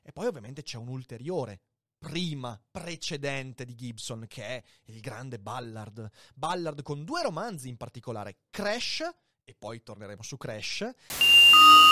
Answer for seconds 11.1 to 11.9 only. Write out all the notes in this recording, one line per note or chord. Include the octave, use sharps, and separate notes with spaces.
F7
D#6
F#7